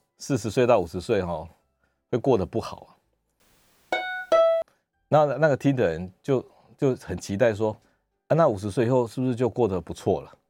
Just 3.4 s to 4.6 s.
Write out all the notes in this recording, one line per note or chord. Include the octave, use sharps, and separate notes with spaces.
F#5
E5